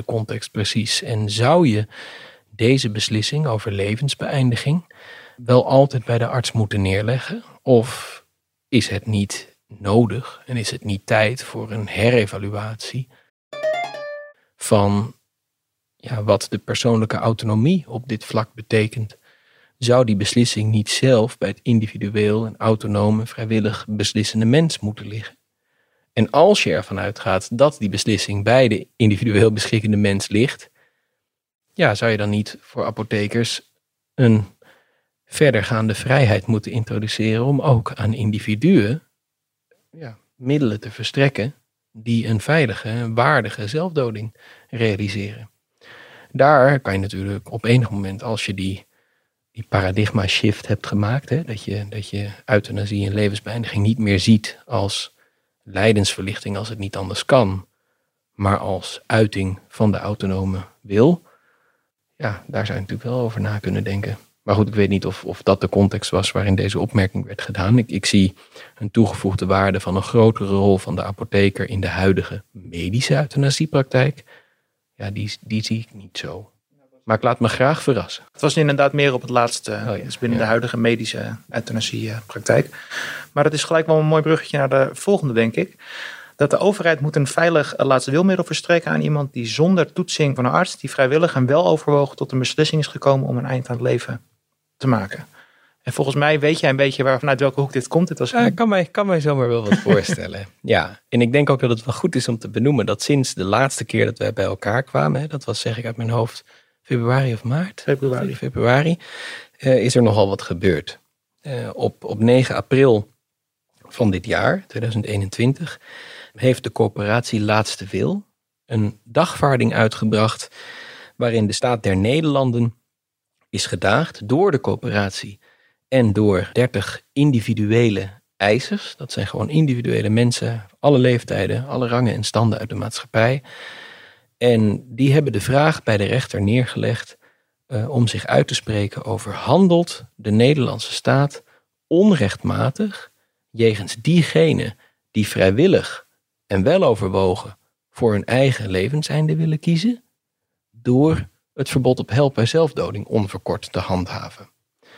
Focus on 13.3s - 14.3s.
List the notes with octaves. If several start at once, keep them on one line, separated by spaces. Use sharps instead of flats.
D5
D#5
F5
G#5
D5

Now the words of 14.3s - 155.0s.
van ja, wat de persoonlijke autonomie op dit vlak betekent? Zou die beslissing niet zelf bij het individueel en autonome vrijwillig beslissende mens moeten liggen? En als je ervan uitgaat dat die beslissing bij de individueel beschikkende mens ligt, ja, zou je dan niet voor apothekers een verdergaande vrijheid moeten introduceren om ook aan individuen ja, middelen te verstrekken die een veilige waardige zelfdoding realiseren. Daar kan je natuurlijk op enig moment, als je die, die paradigma shift hebt gemaakt, hè, dat, je, dat je euthanasie en levensbeëindiging niet meer ziet als lijdensverlichting als het niet anders kan, maar als uiting van de autonome wil, ja, daar zou je natuurlijk wel over na kunnen denken. Maar goed, ik weet niet of, of dat de context was waarin deze opmerking werd gedaan. Ik, ik zie een toegevoegde waarde van een grotere rol van de apotheker in de huidige medische euthanasiepraktijk. Ja, die, die zie ik niet zo. Maar ik laat me graag verrassen. Het was inderdaad meer op het laatste, Oh ja, dus binnen ja. de huidige medische euthanasiepraktijk. Maar dat is gelijk wel een mooi bruggetje naar de volgende, denk ik. Dat de overheid moet een veilig eh, laatste wilmiddel verstrekken aan iemand die zonder toetsing van een arts, die vrijwillig en wel overwogen tot een beslissing is gekomen om een eind aan het leven te maken. En volgens mij weet jij een beetje waar, vanuit welke hoek dit komt. Dit was Ja, ik kan mij, kan mij zomaar wel wat voorstellen. ja, en ik denk ook dat het wel goed is om te benoemen dat sinds de laatste keer dat wij bij elkaar kwamen, hè, dat was zeg ik uit mijn hoofd februari of maart, februari. februari, eh, is er nogal wat gebeurd. Eh, op, op 9 april van dit jaar, 2021, heeft de corporatie Laatste Wil een dagvaarding uitgebracht waarin de staat der Nederlanden is gedaagd door de corporatie en door 30 individuele eisers. Dat zijn gewoon individuele mensen, alle leeftijden, alle rangen en standen uit de maatschappij. En die hebben de vraag bij de rechter neergelegd eh, om zich uit te spreken over handelt de Nederlandse staat onrechtmatig jegens diegenen die vrijwillig en wel overwogen voor hun eigen levenseinde willen kiezen, door het verbod op help bij zelfdoding onverkort te handhaven.